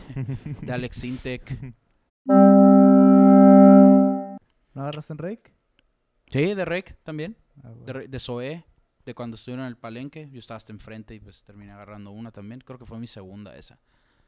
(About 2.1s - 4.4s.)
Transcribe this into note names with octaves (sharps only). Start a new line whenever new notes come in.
G3 C4